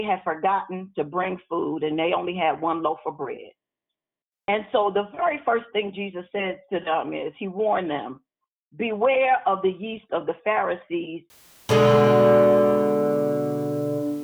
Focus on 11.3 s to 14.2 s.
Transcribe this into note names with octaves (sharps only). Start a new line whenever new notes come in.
B2 D3 G#3